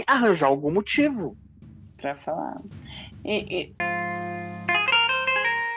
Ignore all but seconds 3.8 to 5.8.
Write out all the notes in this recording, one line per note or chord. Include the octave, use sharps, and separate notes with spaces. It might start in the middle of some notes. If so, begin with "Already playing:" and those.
Already playing: G#2 F3 G#3 C4 F4
F4
G#4
C5
A#4
C5
C5
G#4
A#4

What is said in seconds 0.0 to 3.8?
arranjar algum motivo. Pra falar. E,